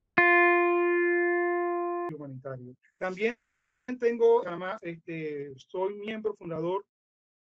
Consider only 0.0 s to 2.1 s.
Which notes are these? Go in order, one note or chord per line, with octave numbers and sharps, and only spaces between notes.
F4